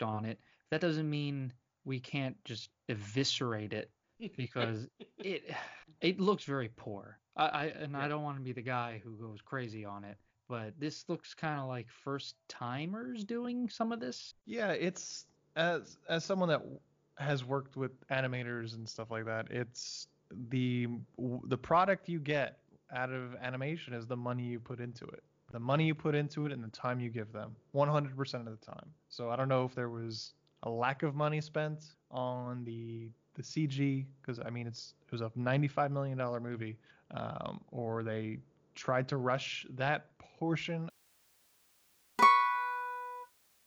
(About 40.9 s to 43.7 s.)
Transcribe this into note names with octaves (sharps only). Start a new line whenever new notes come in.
B4 C#6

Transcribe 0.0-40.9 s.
on it. That doesn't mean we can't just eviscerate it because it it looks very poor. I, I and I don't want to be the guy who goes crazy on it, but this looks kind of like first timers doing some of this. Yeah, it's as as someone that has worked with animators and stuff like that, it's the the product you get out of animation is the money you put into it. The money you put into it and the time you give them, 100% of the time. So I don't know if there was a lack of money spent on the the CG because I mean it's it was a 95 million dollar movie, um, or they tried to rush that portion